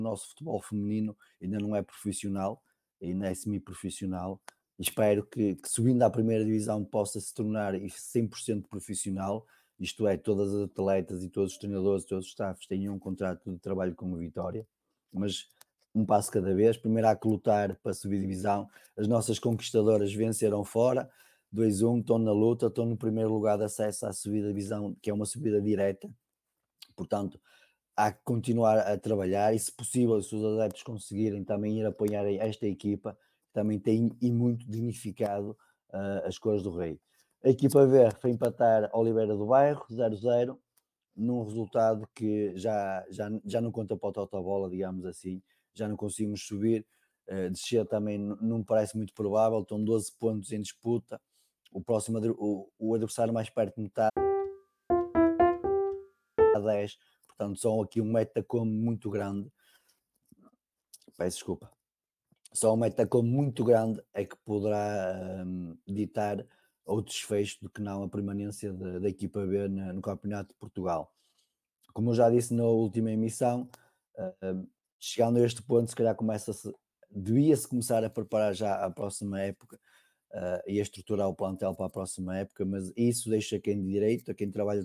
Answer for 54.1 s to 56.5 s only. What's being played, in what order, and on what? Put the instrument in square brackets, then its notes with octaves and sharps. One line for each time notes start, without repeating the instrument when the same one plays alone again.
[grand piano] G4
F4
E4
F4
G4
A4